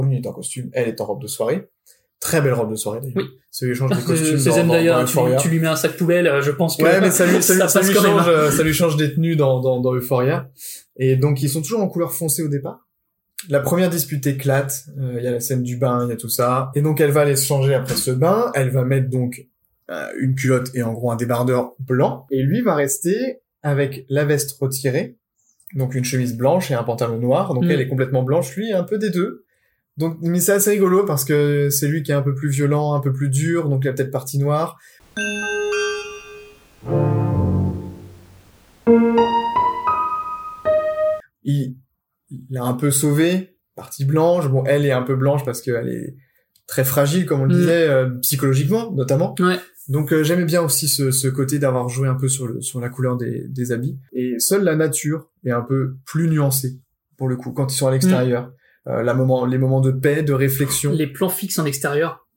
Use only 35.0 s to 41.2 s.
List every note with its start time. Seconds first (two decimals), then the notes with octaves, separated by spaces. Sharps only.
35.17 G#3 G6 E7 F7
35.42 G#4
35.72 D6 F6 D#7
36.83 A2 D3 F3
37.28 F#1
38.87 A#3
39.18 A#5
39.56 B5
39.87 D#6
40.65 D#5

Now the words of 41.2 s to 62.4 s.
Il, il a un peu sauvé, partie blanche. Bon, elle est un peu blanche parce qu'elle est très fragile, comme on le Mm. disait, euh, psychologiquement notamment. Ouais. Donc euh, j'aimais bien aussi ce, ce côté d'avoir joué un peu sur, le, sur la couleur des, des habits. Et seule la nature est un peu plus nuancée, pour le coup, quand ils sont à l'extérieur. Euh, la moment, les moments de paix, de réflexion. Les plans fixes en extérieur.